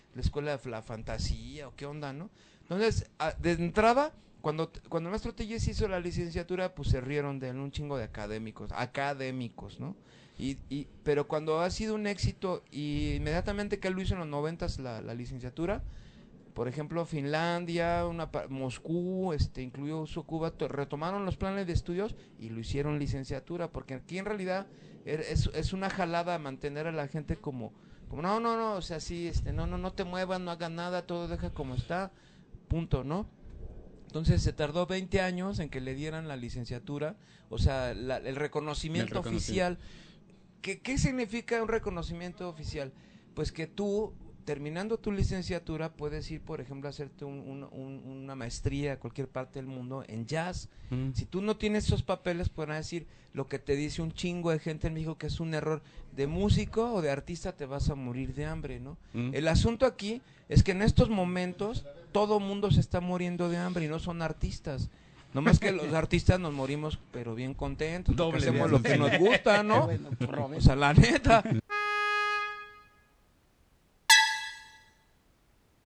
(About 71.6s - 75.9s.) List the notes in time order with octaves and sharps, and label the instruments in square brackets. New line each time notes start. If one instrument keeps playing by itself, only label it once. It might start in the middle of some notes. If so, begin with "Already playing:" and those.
[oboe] G#4
[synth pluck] A5 G#6 B6